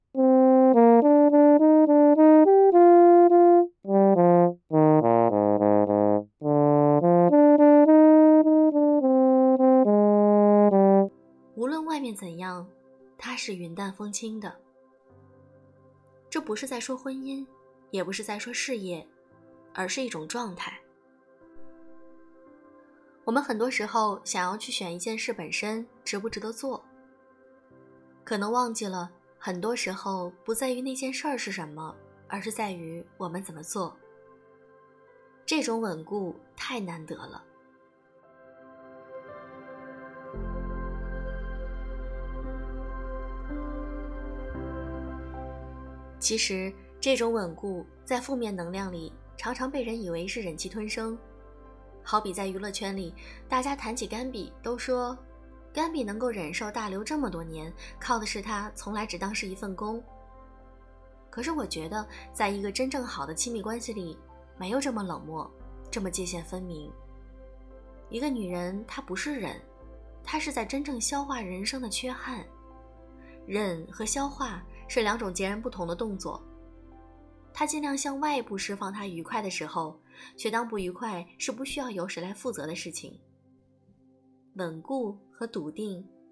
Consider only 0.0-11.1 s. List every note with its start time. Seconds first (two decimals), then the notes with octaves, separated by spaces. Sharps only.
0.17 C4
0.74 A#3
1.03 D4
1.31 D4
1.60 D#4
1.87 D4
2.17 D#4
2.46 G4
2.73 F4
3.30 F4
3.87 G3
4.16 F3
4.73 D#3
5.02 A#2
5.30 G#2
5.58 G#2
5.87 G#2
6.44 D3
7.02 F3
7.30 D4
7.59 D4
7.87 D#4
8.44 D#4
8.72 D4
9.01 C4
9.58 C4
9.86 G#3
10.71 G3